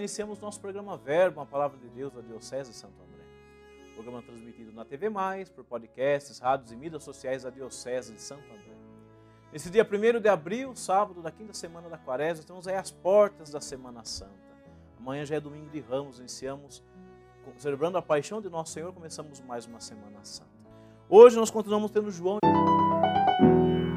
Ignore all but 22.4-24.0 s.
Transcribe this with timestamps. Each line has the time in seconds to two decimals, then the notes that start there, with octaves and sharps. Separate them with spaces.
22.43 G2 E3 A5
22.54 B5
22.67 B5
22.79 B5
22.91 E5
23.03 F#5
23.15 G5
23.27 F#5
23.39 E2 B2 F#3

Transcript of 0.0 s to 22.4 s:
iniciamos nosso programa Verbo, a Palavra de Deus da Diocese de Santo André. Programa transmitido na TV por podcasts, rádios e mídias sociais da Diocese de Santo André. Nesse dia 1 de abril, sábado da quinta semana da quaresma, estamos aí às portas da Semana Santa. Amanhã já é domingo de ramos, iniciamos celebrando a paixão de nosso Senhor, começamos mais uma Semana Santa. Hoje nós continuamos tendo João